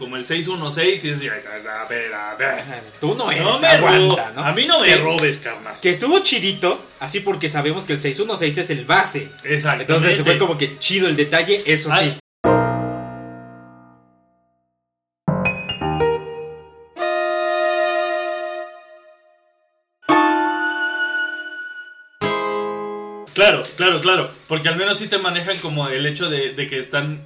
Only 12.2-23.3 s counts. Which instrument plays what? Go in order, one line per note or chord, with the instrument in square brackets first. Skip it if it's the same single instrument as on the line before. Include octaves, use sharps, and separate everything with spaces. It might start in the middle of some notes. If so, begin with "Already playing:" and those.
[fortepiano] B1 D#4 A#4 C5 C6
[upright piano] F#1
D#7
F7
D#2
A#4
[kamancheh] F4 D#5
[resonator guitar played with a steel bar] D#4 F4 [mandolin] A5 C#6 [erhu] F#6
[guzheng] G#3 E4 C5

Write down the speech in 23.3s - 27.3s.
claro, claro, claro. Porque al menos sí te manejan como el hecho de, de que están.